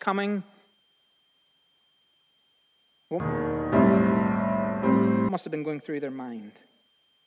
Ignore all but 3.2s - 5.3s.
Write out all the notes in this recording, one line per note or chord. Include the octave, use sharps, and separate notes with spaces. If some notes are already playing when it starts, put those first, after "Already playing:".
Already playing: E1 D#2 D#3
B1 A2 G3 C4 E4
A2 G3 C4